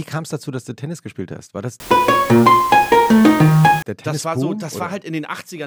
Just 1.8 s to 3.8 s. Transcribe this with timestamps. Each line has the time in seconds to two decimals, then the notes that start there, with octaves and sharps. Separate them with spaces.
1.91 B4
2.08 C#5
2.30 A#2
2.46 C6
2.72 G#5
2.92 A#4
3.10 A3
3.25 D#4
3.40 D#3
3.65 G#5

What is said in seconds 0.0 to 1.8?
kam es dazu, dass du Tennis gespielt hast? War das